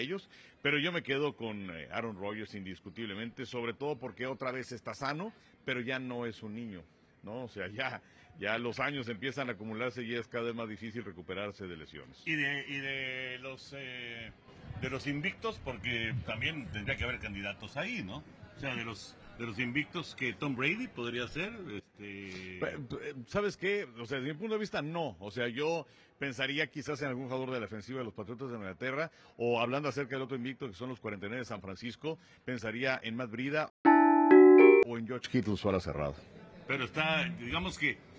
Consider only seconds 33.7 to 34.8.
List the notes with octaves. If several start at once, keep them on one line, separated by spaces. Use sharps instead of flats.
D4 E4 G#5 A5
D4 F#4
G4 A#4 D7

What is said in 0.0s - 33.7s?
ellos. Pero yo me quedo con eh, Aaron Rodgers indiscutiblemente, sobre todo porque otra vez está sano, pero ya no es un niño. ¿No? O sea, ya, ya los años empiezan a acumularse y es cada vez más difícil recuperarse de lesiones. Y de, y de los eh, de los invictos, porque también tendría que haber candidatos ahí, ¿no? O sea, de los de los invictos que Tom Brady podría ser, este ¿Sabes qué? O sea, desde mi punto de vista, no. O sea, yo pensaría quizás en algún jugador de la ofensiva de los Patriotas de Inglaterra, o hablando acerca del otro invicto, que son los 49 de San Francisco, pensaría en Matt Brida